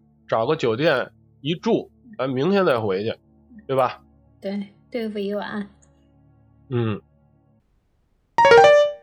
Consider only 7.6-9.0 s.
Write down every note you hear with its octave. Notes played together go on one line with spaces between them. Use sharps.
A#5
C#5
A#4
G5
D5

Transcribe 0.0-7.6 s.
找个酒店一住，咱明天再回去，对吧？”对对付一晚。嗯，